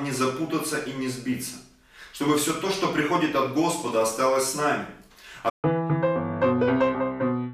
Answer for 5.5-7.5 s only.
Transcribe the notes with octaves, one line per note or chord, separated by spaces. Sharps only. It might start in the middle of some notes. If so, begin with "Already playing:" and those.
E3 B4
E3
C5
G1
B2 C5
B4
C2
C5
C2
C5
B2 C5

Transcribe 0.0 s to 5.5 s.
не запутаться и не сбиться. Чтобы все то, что приходит от Господа, осталось с нами. А